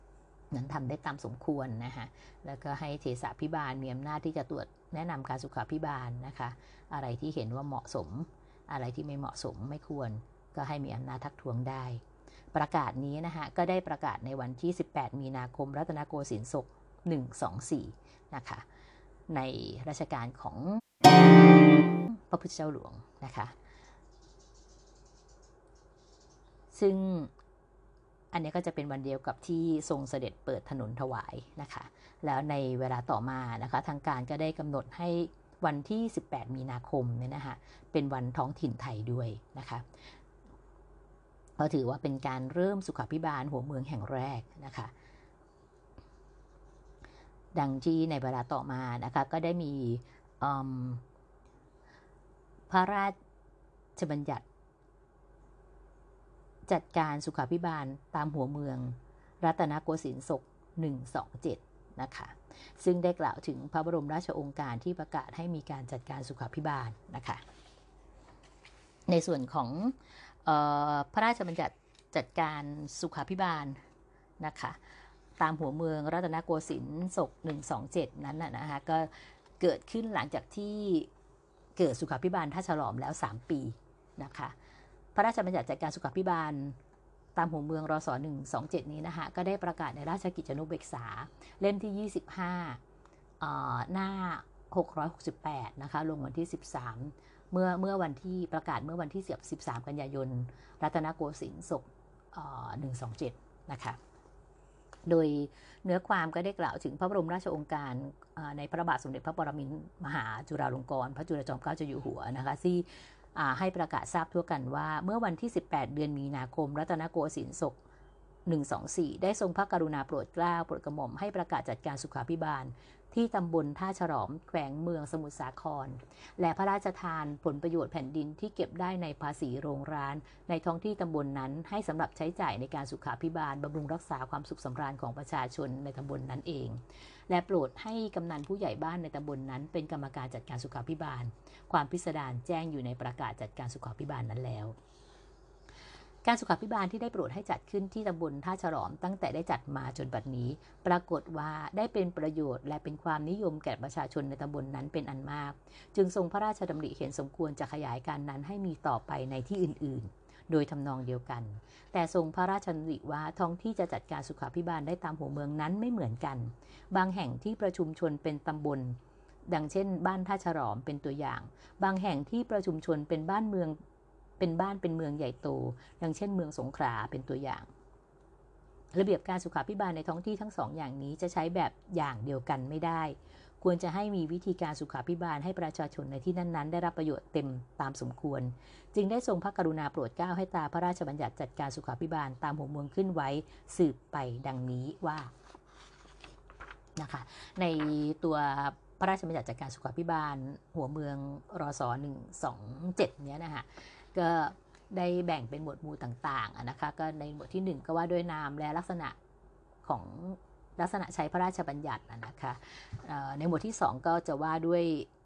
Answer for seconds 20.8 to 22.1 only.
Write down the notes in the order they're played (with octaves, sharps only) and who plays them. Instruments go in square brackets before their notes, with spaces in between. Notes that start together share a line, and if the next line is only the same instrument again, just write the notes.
[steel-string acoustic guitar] D3 D#4 F#5 [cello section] F3 G4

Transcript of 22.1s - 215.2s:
พระพุทธเจ้าหลวงนะคะซึ่งอันนี้ก็จะเป็นวันเดียวกับที่ทรงเสด็จเปิดถนนถวายนะคะแล้วในเวลาต่อมานะคะ ทางการก็ได้กำหนดให้ วันที่ 18 มีนาคมเนี่ยนะคะ เป็นวันท้องถิ่นไทยด้วยนะคะเพราถือว่าเป็นการเริ่มสุขาพิบาลหัวเมืองแห่งแรกนะคะดังที่ในเวลาต่อมานะคะก็ได้มีพระราชบัญญัติจัดการสุขาพิบาลตามหัวเมืองรัตนโกสินทร์ศก 127 นะคะ ซึ่งได้กล่าวถึงพระบรมราชองค์การที่ประกาศให้มีการจัดการสุขาพิบาลนะคะในส่วนของออพระราชบัญญัติจัดการสุขาพิบาลนะคะตามหัวเมืองรัตนโกสินทร์ศก 127 นั้นนะคะก็ เกิดขึ้นหลังจากที่ เกิดสุขาพิบาลท่าฉลอมแล้ว 3 ปี นะคะพระราชบัญญัติจัดการสุขภิบาลตามหัวเมืองรศ 127 นี้นะคะก็ได้ประกาศในราชกิจจานุเบกษา เล่มที่ 25 หน้า 668 นะคะ ลงวันที่ 13 เมื่อเมื่อวันที่ประกาศเมื่อวันที่ 13 กันยายน รัตนโกสินทร์ศก 127 นะคะ โดยเนื้อความก็ได้กล่าวถึงพระบรมราชองค์การในพระบาทสมเด็จพระปรมินทรมหาจุฬาลงกรณ์พระจุลจอมเกล้าเจ้าอยู่หัวนะคะที่ ให้ประกาศทราบทั่วกันว่า เมื่อวันที่ 18 เดือนมีนาคม รัตนโกสินทร์ศก 124 ได้ทรงพระกรุณาโปรดเกล้าโปรดกระหม่อมให้ประกาศจัดการสุขาพิบาล ที่ตำบลท่าฉลอมแขวงเมืองสมุทรสาครและพระราชทานผลประโยชน์แผ่นดินที่เก็บได้ในภาษีโรงร้านในท้องที่ตำบลนนั้นให้สำหรับใช้จ่ายในการสุขาพิบาลบำรุงรักษาความสุขสำราญของประชาชนในตำบลนนั้นเองและโปรดให้กำนันผู้ใหญ่บ้านในตำบลนนั้น เป็นกรรมการจัดการสุขาพิบาลความพิสดารแจ้งอยู่ในประกาศจัดการสุขาพิบาลนั้นแล้วการสุขาพิบาลที่ได้โปรดให้จัดขึ้นที่ตำบลท่าฉลอมตั้งแต่ได้จัดมาจนบัดนี้ปรากฏว่าได้เป็นประโยชน์และเป็นความนิยมแก่ประชาชนในตำบลนนั้นเป็นอันมากจึงทรงพระราชดำริเห็นสมควรจะขยายการนั้นให้มีต่อไปในที่อื่น ๆโดยทำนองเดียวกันแต่ทรงพระราชดำริว่าท้องที่จะจัดการสุขาพิบาลได้ตามหัวเมืองนั้นไม่เหมือนกันบางแห่งที่ประชุมชนเป็นตำบลดังเช่น บ้านท่าฉลอมเป็นตัวอย่างบางแห่งที่ประชุมชนเป็นบ้านเมืองเป็นบ้านเป็นเมืองใหญ่โตดังเช่นเมืองสงขลาเป็นตัวอย่างระเบียบการสุขาพิบาลในท้องที่ทั้งสองอย่างนี้จะใช้แบบอย่างเดียวกันไม่ได้ควรจะให้มีวิธีการสุขาพิบาลให้ประชาชนในที่นั้น ๆ ได้รับประโยชน์เต็มตามสมควรจึงได้ทรงพระกรุณาโปรดเกล้าให้ตาพระราชบัญญัติจัดการสุขาพิบาลตามหัวเมืองขึ้นไว้สืบไปดังนี้ว่านะคะในตัวพระราชบัญญัติจัดการสุขาพิบาลหัวเมืองรอศ 127 เนี้ยนะคะ ก็ ได้แบ่งเป็นหมวดหมู่ต่างๆนะคะก็ในหมวดที่ 1 ก็ว่าด้วยนามและลักษณะ ของลักษณะใช้พระราชบัญญัตินะคะ ในหมวดที่ 2 ก็จะว่าด้วย